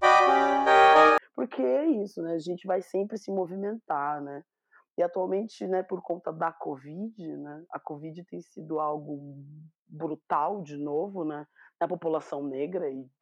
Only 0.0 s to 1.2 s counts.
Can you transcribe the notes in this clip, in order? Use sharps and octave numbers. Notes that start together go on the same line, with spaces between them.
F#4 D5 D#5 G5 B5 D6
C#4 G4
G4 A#4 C#5 D#5 G5
D#4 A#4 D5 D#5 G#5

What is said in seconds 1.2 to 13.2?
Porque é isso, né? A gente vai sempre se movimentar, né? E atualmente, né, por conta da Covid, né, a Covid tem sido algo brutal de novo, né, na população negra e